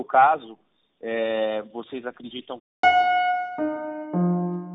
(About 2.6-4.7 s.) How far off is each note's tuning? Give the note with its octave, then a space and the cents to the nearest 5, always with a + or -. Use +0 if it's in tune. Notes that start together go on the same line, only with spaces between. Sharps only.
F#5 -40
D#4 -30
F3 +15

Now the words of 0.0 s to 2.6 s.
o caso, é, vocês acreditam